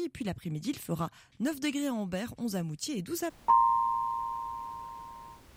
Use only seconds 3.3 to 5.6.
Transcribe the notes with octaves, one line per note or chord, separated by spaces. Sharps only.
A#5 C6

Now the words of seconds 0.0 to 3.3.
Et puis l'après-midi, il fera 9 degrés à Ambert, 11 à Moutier et 12 à